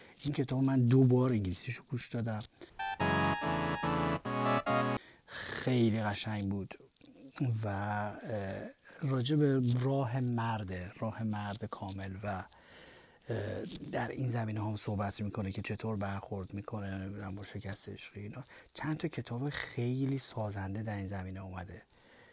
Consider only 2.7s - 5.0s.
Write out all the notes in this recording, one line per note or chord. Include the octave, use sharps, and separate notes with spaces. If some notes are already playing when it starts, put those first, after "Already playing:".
G5 A5
F#2 C#3 E3 G#3 G#5 A#5
E2 C#3 E3 A3 D4
E2 C#3 E3 A3 D4
B2 G#3 C#4
D5 E5
B2 G#3 C#4 D#5 F5